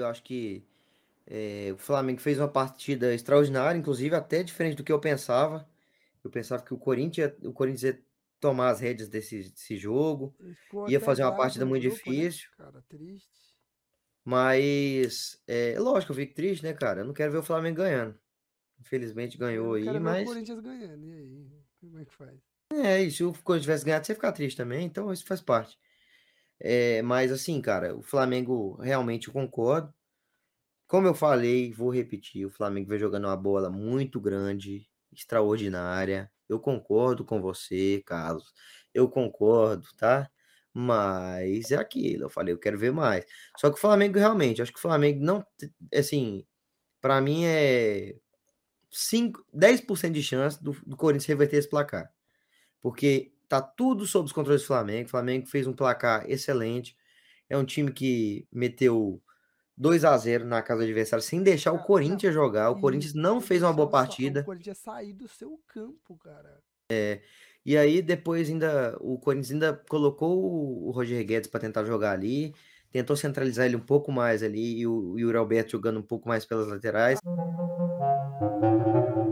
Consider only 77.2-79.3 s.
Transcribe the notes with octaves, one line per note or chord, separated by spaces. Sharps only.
F3
E3
F3
F3
C#3
G#2
A2
A#2
A2
B2
A2